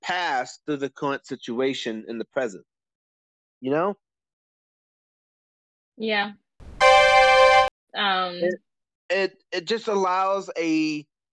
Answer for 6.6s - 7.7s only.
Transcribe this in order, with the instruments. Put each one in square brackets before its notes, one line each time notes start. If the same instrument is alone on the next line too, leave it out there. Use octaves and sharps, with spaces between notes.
[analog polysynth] C5 D5 G5 C6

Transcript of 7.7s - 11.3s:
Um it, it it just allows a